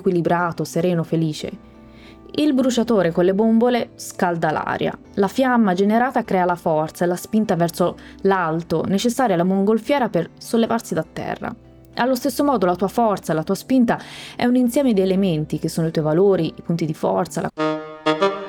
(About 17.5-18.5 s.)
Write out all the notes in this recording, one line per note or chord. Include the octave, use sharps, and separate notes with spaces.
D#3
D#3
G3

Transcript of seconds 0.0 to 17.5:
equilibrato, sereno, felice. Il bruciatore con le bombole scalda l'aria. La fiamma generata crea la forza e la spinta verso l'alto necessaria alla mongolfiera per sollevarsi da terra. Allo stesso modo la tua forza, la tua spinta è un insieme di elementi che sono i tuoi valori, i punti di forza, la